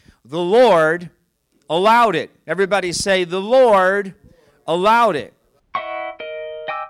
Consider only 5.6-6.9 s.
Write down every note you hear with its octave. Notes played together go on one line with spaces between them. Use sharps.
E4 D#5 E5 F#5 C#6
A#4 D#5
D#5 G5 G#5 D6 E6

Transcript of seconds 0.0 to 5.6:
The Lord allowed it. Everybody say, The Lord allowed it.